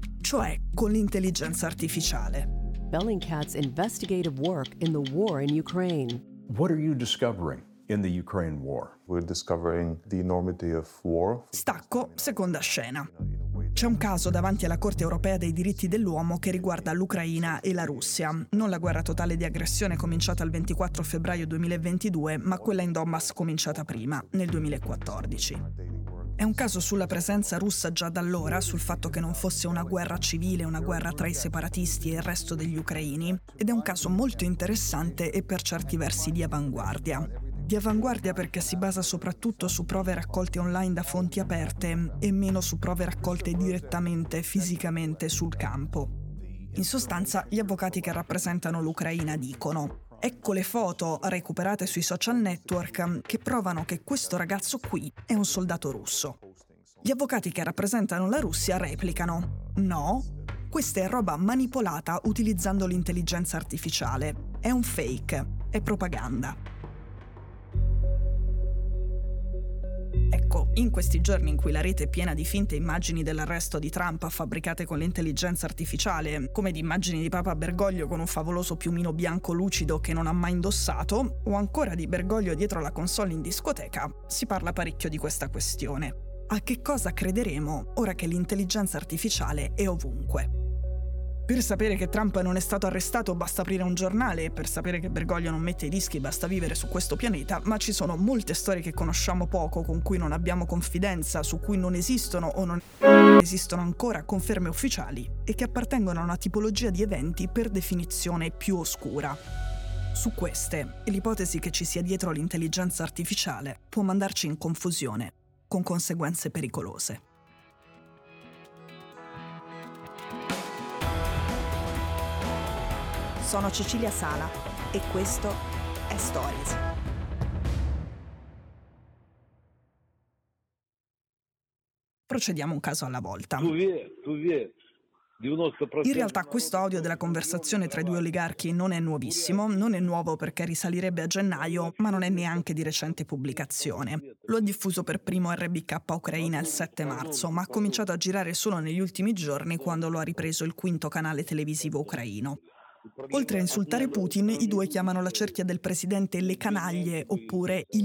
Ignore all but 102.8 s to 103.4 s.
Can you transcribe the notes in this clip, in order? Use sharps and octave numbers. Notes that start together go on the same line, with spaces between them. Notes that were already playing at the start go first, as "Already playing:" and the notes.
G#3 C#4 E4 C#5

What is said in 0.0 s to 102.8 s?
cioè con l'intelligenza artificiale. Bellingcat's investigative work in the war in Ukraine. What are you discovering? in the Ukraine war. We're discovering the enormity of war. Stacco, seconda scena. C'è un caso davanti alla Corte europea dei diritti dell'uomo che riguarda l'Ucraina e la Russia. Non la guerra totale di aggressione cominciata il 24 febbraio 2022, ma quella in Donbass cominciata prima, nel 2014. È un caso sulla presenza russa già da allora, sul fatto che non fosse una guerra civile, una guerra tra i separatisti e il resto degli ucraini, ed è un caso molto interessante e per certi versi di avanguardia di avanguardia perché si basa soprattutto su prove raccolte online da fonti aperte e meno su prove raccolte direttamente, fisicamente sul campo. In sostanza, gli avvocati che rappresentano l'Ucraina dicono Ecco le foto recuperate sui social network che provano che questo ragazzo qui è un soldato russo. Gli avvocati che rappresentano la Russia replicano No, questa è roba manipolata utilizzando l'intelligenza artificiale. È un fake, è propaganda. In questi giorni in cui la rete è piena di finte immagini dell'arresto di Trump fabbricate con l'intelligenza artificiale, come di immagini di Papa Bergoglio con un favoloso piumino bianco lucido che non ha mai indossato, o ancora di Bergoglio dietro la console in discoteca, si parla parecchio di questa questione. A che cosa crederemo ora che l'intelligenza artificiale è ovunque? Per sapere che Trump non è stato arrestato basta aprire un giornale e per sapere che Bergoglio non mette i dischi basta vivere su questo pianeta, ma ci sono molte storie che conosciamo poco, con cui non abbiamo confidenza, su cui non esistono o non